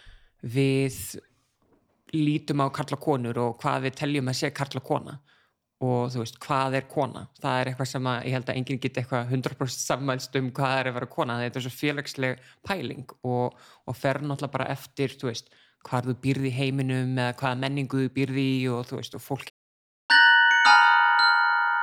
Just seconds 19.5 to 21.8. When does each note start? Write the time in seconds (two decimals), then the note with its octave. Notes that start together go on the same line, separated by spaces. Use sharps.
20.10 A#5 F#6 G6 A6 A#6 F#7
20.51 C#7
20.65 G#5 A#5 B5 D#6 F6
21.19 F6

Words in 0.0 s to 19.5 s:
við lítum á karla konur og hvað við teljum að sé karla kona. Og þú veist, hvað er kona? Það er eitthvað sem að, ég held að enginn geti eitthvað 100% sammælst um hvað er að vera kona. Þetta er svo félagsleg pæling og, og fer náttúrulega bara eftir þú veist, hvað þú býrði heiminum eða hvaða menningu þú býrði í og þú veist, og fólk